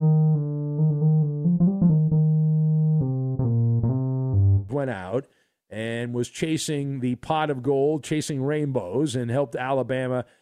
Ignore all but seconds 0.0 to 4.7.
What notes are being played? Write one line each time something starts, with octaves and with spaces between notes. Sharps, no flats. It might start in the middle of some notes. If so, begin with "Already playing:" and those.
Already playing: D#3
D3
D#3
D3
D#3
D3
F3
F3
G3
F3
D#3
D#3
C3
C3
A#2
A#2
C3
G2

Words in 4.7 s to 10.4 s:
went out and was chasing the pot of gold, chasing rainbows, and helped Alabama